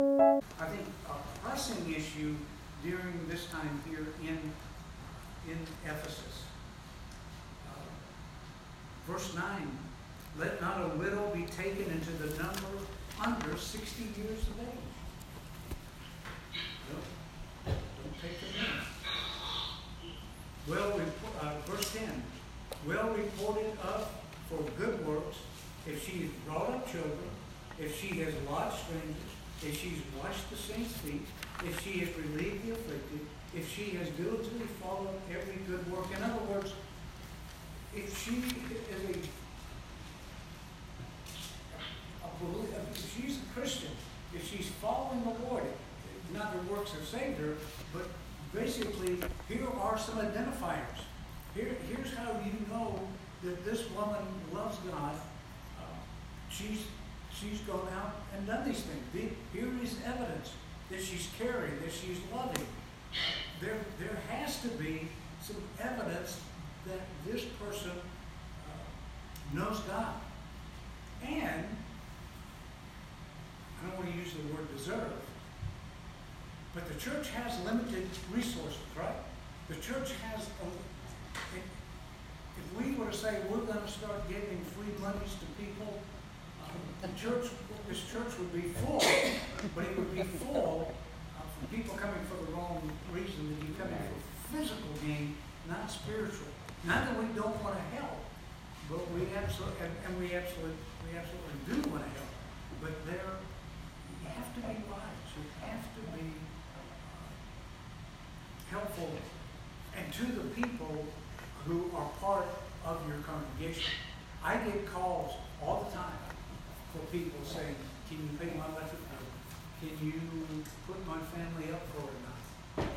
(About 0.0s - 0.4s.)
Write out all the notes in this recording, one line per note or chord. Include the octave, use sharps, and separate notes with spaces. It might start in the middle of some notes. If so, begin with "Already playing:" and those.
Already playing: C#4
E5 G#5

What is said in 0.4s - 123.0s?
I think a pressing issue during this time here in, in Ephesus. Verse nine, let not a widow be taken into the number under sixty years of age. Don't, don't take them in. Well, uh, verse ten, well reported of for good works, if she has brought up children, if she has lodged strangers, if she's washed the saints' feet, if she has relieved the afflicted, if she has diligently followed every good work. In other words, if she is a a if she's a Christian, if she's following the Lord, not her works have saved her, but basically, here are some identifiers. Here, here's how you know that this woman loves God. Uh, She's, she's gone out and done these things. The- Here is evidence that she's caring, that she's loving. There, there has to be some evidence that this person uh, knows God. And, I don't want to use the word deserve, but the church has limited resources, right? The church has, a- if we were to say we're going to start giving free monies to people, um, the church, this church would be full, but it would be full uh, from people coming for the wrong reason, they'd be coming for physical gain, not spiritual. Not that we don't want to help, but we absolutely, and, and we absolutely, we absolutely do want to help. But there, you have to be wise, you have to be uh, helpful, and to the people who are part of your congregation. I get calls all the time for people saying, can you pay my electric bill? Can you put my family up for a night?